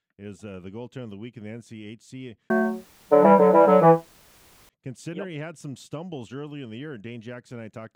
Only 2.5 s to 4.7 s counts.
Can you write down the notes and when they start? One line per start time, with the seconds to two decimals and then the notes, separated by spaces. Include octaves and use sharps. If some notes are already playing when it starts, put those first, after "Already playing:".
Already playing: F#3 A3
3.10 D3 F#3
3.23 E3 G3
3.38 D3 F#3
3.52 E3 G3
3.66 D3 F#3
3.81 E3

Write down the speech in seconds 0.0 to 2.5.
is uh, the goaltender of the week in the NCHC.